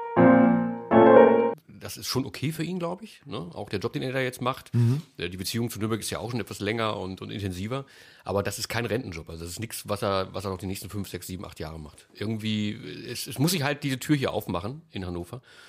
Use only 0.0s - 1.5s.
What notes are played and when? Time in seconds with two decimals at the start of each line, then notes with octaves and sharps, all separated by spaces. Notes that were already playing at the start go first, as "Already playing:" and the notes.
Already playing: A#4
0.16 A#2 F3 C4
0.91 A#2 A3 C#4 F4 A4
1.06 C5
1.16 A#4